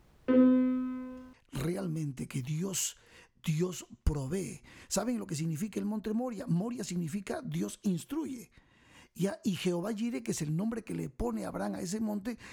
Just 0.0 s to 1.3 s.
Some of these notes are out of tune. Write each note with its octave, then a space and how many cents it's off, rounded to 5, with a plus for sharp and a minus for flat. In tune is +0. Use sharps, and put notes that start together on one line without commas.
C4 -45